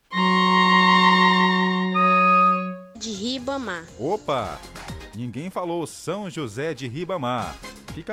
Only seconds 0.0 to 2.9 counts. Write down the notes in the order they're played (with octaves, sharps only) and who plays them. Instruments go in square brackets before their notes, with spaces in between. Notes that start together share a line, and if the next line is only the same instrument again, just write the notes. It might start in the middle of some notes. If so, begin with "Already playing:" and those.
[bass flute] F#3 [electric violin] A#5 A#6 [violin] C6 C#6
[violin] C#5 [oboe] D#6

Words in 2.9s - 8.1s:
de Ribamar. Opa! Ninguém falou São José de Ribamar. Fica